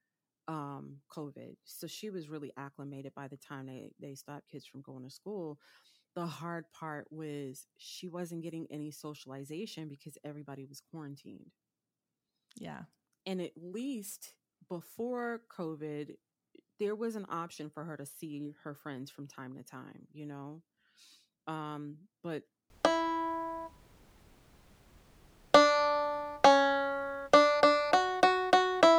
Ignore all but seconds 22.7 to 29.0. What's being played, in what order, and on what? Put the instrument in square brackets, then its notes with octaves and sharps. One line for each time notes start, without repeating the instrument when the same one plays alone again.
[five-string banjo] E4
D4
C#4
D4
D4
F#4
F#4
F#4
E4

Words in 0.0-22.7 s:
um COVID. So she was really acclimated by the time they they stopped kids from going to school. The hard part was she wasn't getting any socialization because everybody was quarantined. Yeah. And at least before COVID, there was an option for her to see her friends from time to time, you know? Um, but